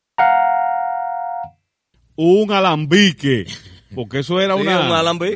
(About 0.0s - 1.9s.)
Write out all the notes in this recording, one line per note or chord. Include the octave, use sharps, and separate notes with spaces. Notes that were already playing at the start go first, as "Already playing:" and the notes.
F5 F#5 A#5